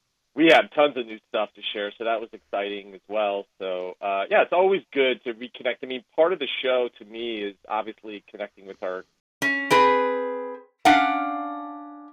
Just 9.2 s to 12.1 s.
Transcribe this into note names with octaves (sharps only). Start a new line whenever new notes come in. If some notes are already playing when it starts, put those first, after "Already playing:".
C#4
C4 G#4 B4
C#4 D4 F5 F#5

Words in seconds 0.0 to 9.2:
we had tons of new stuff to share, so that was exciting as well. So, uh, yeah, it's always good to reconnect. I mean, part of the show to me is obviously connecting with our